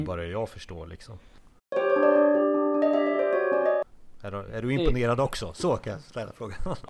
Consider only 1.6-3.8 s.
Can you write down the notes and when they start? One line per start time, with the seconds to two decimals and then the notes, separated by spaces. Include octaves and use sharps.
1.72 C#5
1.76 G4 C5
1.90 C#5
1.96 D4
2.03 D5
2.16 D4
2.35 G4
2.54 D4
2.74 D4
2.82 D#5
2.93 G4 E5
3.07 D5
3.14 G4
3.19 C5
3.33 F#4 C#5
3.52 C#4 D5
3.66 D#5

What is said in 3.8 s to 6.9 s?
Är du, imponerad också? Så kan jag ställa frågan.